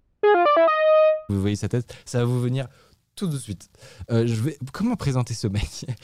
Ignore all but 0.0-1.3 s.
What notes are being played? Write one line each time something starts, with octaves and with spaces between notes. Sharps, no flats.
G#4
F4
D5
E4
D#5